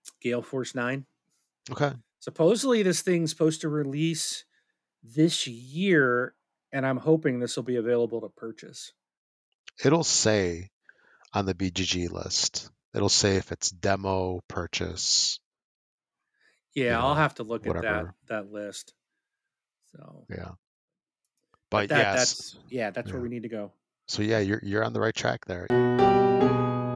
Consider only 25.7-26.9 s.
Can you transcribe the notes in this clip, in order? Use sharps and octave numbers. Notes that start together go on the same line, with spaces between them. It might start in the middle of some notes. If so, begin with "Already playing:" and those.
Already playing: B2 F#4
G3 G4
B2 G#4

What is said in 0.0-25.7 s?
Gale Force 9. Okay. Supposedly this thing's supposed to release this year and I'm hoping this will be available to purchase. It'll say on the BGG list. It'll say if it's demo purchase. Yeah, You I'll have to look at that that list. So Yeah. But that, yes. that's yeah, that's where we need to go. So yeah, you're you're on the right track there.